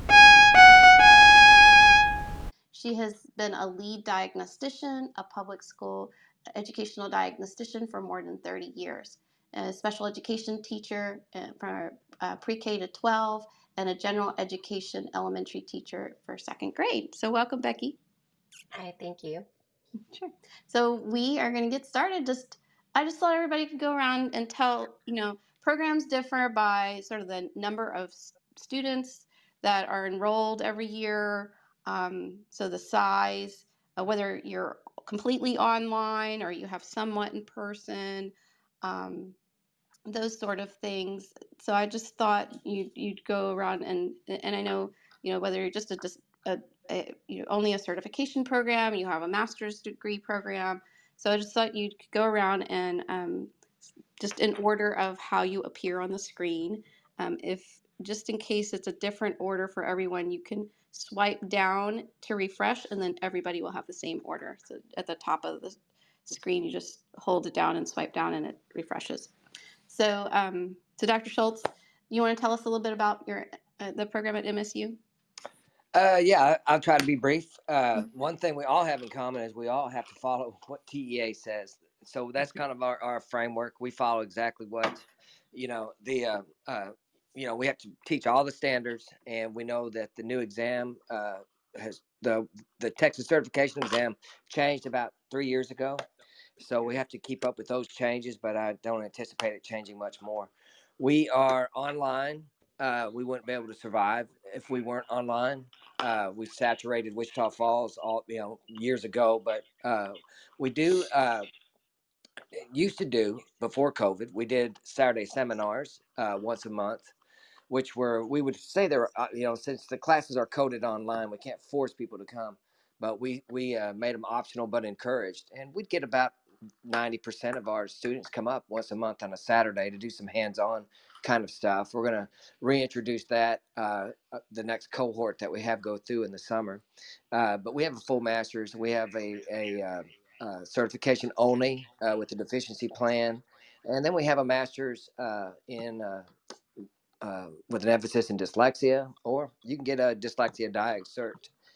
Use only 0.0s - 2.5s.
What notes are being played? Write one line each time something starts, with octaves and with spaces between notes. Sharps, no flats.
G#5
F#5
G#5